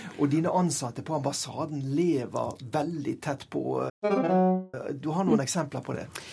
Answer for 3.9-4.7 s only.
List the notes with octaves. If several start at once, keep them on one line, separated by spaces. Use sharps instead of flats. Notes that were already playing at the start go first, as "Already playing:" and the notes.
G#3
G3
C4
E3
F#3